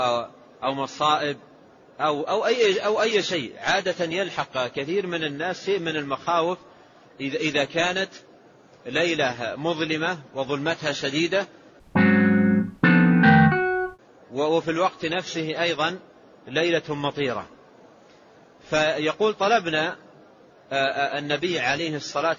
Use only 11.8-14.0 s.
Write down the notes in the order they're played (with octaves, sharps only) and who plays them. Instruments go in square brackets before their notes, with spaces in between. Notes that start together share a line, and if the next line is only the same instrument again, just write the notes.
[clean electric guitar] G#2 F#3 C4 C#4
F3 B3 C4 D4 D#4 A4
F2 D#3 A3 A#4 B4 G5
F#4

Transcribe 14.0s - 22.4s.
وفي الوقت نفسه أيضا ليلة مطيرة. فيقول طلبنا النبي عليه الصلاة